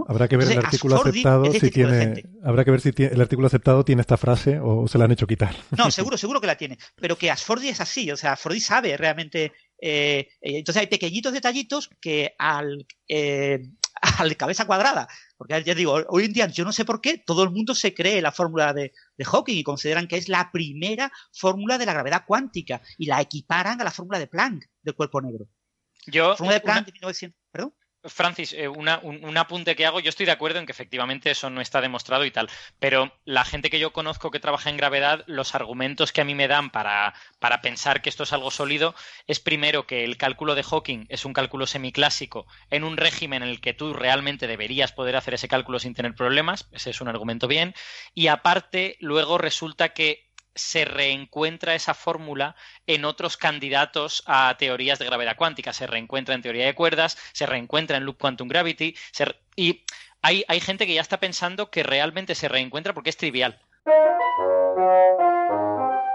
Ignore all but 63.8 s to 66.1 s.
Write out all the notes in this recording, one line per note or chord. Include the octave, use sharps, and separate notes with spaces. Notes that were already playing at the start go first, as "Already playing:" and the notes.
D#4
F4
B5
F#2
F#3
F4
G#2
C4
G5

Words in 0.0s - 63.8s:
Habrá que ver el artículo aceptado si este tiene, habrá que ver si el artículo aceptado tiene esta frase o se la han hecho quitar. No, seguro, seguro que la tiene, pero que Asfordi es así, o sea, Asfordi sabe realmente. entonces hay pequeñitos detallitos que al al cabeza cuadrada. Porque ya digo, hoy en día yo no sé por qué todo el mundo se cree la fórmula de, Hawking y consideran que es la primera fórmula de la gravedad cuántica y la equiparan a la fórmula de Planck del cuerpo negro. Yo, fórmula de Planck de 1900, ¿perdón? Francis, eh, un, apunte que hago, yo estoy de acuerdo en que efectivamente eso no está demostrado y tal, pero la gente que yo conozco que trabaja en gravedad, los argumentos que a mí me dan para, para pensar que esto es algo sólido es primero que el cálculo de Hawking es un cálculo semiclásico en un régimen en el que tú realmente deberías poder hacer ese cálculo sin tener problemas, ese es un argumento bien, y aparte luego resulta que se reencuentra esa fórmula en otros candidatos a teorías de gravedad cuántica. Se reencuentra en teoría de cuerdas, se reencuentra en Loop Quantum Gravity, y hay, hay, gente que ya está pensando que realmente se reencuentra porque es trivial.